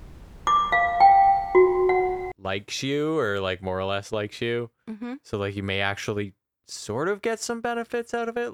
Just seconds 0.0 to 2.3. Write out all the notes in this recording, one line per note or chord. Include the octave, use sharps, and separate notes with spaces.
D6
F5
G5
F#4
F#5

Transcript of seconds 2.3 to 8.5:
likes you or like more or less likes you, mm-hmm. so like you may actually sort of get some benefits out of it,